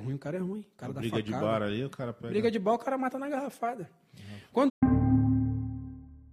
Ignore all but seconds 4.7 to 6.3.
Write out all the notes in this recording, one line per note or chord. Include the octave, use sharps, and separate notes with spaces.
D1 C4